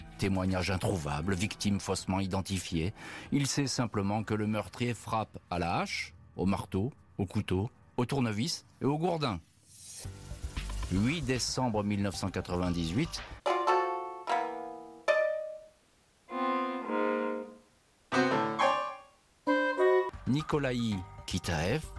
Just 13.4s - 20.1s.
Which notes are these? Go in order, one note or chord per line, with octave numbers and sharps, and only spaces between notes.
F4 F#4 G#4 D5
F3 F#4 A4
E3 A#3 B3
D5 D#5
B3 C4 F4
G#2 A#3
C3 B3 F#4 C5
A2 D3
C#5 D5 G5 G#5 C6 C#6
D4 C5 B5
F#4 C5 D#5 B5 A#6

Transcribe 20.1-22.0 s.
Nikolaï Kitaev